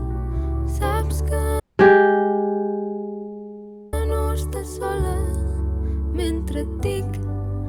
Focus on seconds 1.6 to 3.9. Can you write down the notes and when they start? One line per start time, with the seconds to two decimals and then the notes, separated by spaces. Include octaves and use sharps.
1.79 G#3 G4